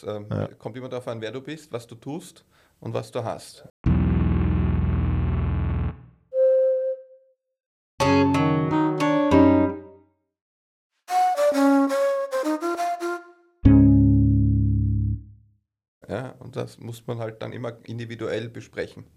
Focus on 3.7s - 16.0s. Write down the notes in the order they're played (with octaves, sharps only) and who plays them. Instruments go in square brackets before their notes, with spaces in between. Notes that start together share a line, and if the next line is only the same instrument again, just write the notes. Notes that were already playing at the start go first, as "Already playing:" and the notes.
[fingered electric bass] B1 E2 G#2 F#3
[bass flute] C5
[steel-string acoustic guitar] F#2 C#3 A5 [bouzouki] C#4 G#4
[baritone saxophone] D#3 [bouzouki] F#3
[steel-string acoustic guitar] D#3 [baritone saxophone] D#4
[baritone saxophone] D4 [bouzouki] C#5
[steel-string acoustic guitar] F#2 C#4 D#4 [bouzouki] G3
[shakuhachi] F#5
D5
C#4
C#5
C5
D#4
F4
F5
F4
[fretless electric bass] C#2 G#2 C#4